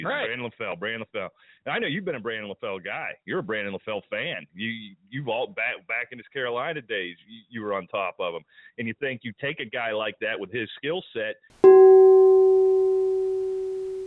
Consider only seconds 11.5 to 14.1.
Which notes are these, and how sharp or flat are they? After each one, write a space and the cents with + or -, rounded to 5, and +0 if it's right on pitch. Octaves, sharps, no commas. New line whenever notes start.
F#4 +45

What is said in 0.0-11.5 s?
Right. Brandon LaFell. Brandon LaFell. And I know you've been a Brandon LaFell guy. You're a Brandon LaFell fan. You you've all back back in his Carolina days. You, you were on top of him. And you think you take a guy like that with his skill set